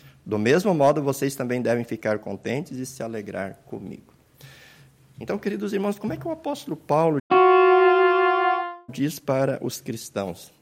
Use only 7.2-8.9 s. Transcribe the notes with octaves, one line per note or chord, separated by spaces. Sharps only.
F4 F#4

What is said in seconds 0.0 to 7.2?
Do mesmo modo, vocês também devem ficar contentes e se alegrar comigo. Então, queridos irmãos, como é que o apóstolo Paulo